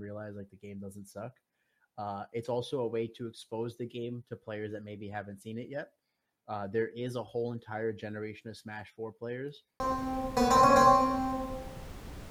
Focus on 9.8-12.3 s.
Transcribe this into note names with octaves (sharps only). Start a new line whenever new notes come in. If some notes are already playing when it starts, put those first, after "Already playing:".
Already playing: C4
B3
C4
C#4
C4